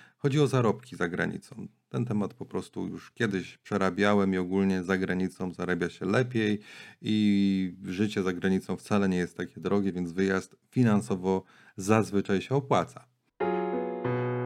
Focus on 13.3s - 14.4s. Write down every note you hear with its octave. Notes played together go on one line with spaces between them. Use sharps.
F#3 F4 G#4
B3
B2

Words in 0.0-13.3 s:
Chodzi o zarobki za granicą. Ten temat po prostu już kiedyś przerabiałem i ogólnie za granicą zarabia się lepiej i życie za granicą wcale nie jest takie drogie, więc wyjazd finansowo zazwyczaj się opłaca.